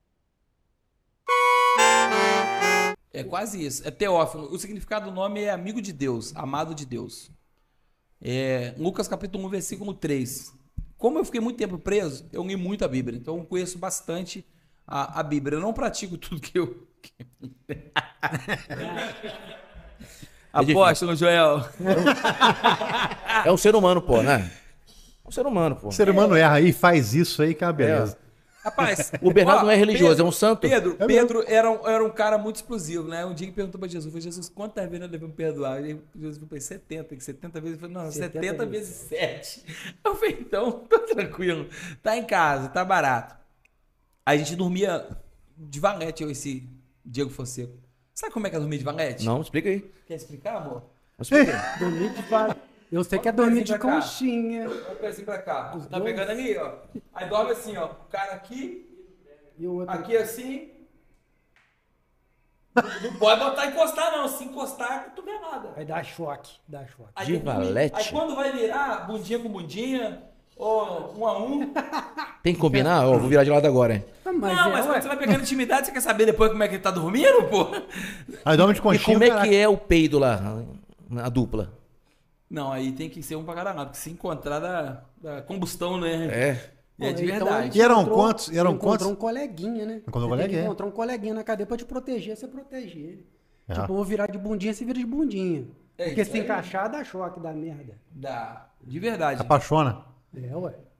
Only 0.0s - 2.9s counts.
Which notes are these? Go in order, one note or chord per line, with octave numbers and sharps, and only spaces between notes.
B4 B5 C#6
A#2 A#3 G4 C5 G5 A5
G3 A3
F#3 G#4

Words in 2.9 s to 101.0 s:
É quase isso. É Teófilo. O significado do nome é amigo de Deus, amado de Deus. É Lucas capítulo 1, versículo 3. Como eu fiquei muito tempo preso, eu li muito a Bíblia. Então eu conheço bastante a, a Bíblia. Eu não pratico tudo que eu. Apóstolo Joel. É um ser humano, pô, né? É um ser humano, pô. O ser humano erra aí, faz isso aí, que é uma beleza. Rapaz, O Bernardo não é religioso, é um santo. Pedro, É Pedro era, um, era um cara muito explosivo, né? Um dia que perguntou pra Jesus, foi Jesus, quantas vezes eu devemos perdoar? E Jesus falou, 70, que 70 vezes. Eu falei, não, 70, 70 vezes 7. Eu falei, então, tá tranquilo. Tá em casa, tá barato. Aí a gente dormia de valete, eu e esse Diego Fonseca. Sabe como é que é dormir de valete? Não, explica aí. Quer explicar, amor? Explica aí. Dormir de fa- Eu sei que é dormir de cá. conchinha. Vamos pegar assim pra cá. Tá pegando ali, ó. Aí dorme assim, ó. O cara aqui, E o outro. Aqui assim. Não pode botar encostar, não. Se encostar, tu vê nada. Vai dar choque. Dá choque. Aí, De valete? Aí quando vai virar, bundinha com bundinha, ou um a um. Tem que combinar? Ó, vou virar de lado agora, hein? Ah, mas não, é, mas ué. quando você vai pegando intimidade, você quer saber depois como é que ele tá dormindo, pô? Aí dorme de E conchinha. como é que é o peido lá, a dupla? Não, aí tem que ser um pra cada lado, porque se encontrar da, da combustão, né? É. É de Então, verdade. E eram encontrou- quantos? E eram encontrou quantos? um coleguinha, né? Encontrou um coleguinha. que encontrar um coleguinha na cadeia pra te proteger, você protege ele. Ah. Tipo, eu vou virar de bundinha, você vira de bundinha. É Porque se aí. encaixar, dá choque, dá merda. Dá. De verdade. Apaixona, É, ué.